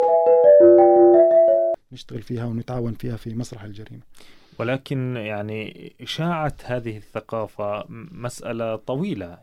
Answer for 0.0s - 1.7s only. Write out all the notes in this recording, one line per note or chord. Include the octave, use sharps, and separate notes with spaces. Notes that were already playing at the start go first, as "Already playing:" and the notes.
Already playing: B4 G#5
E5
B4
D5
F4
G5
F4
E5
E5
C#5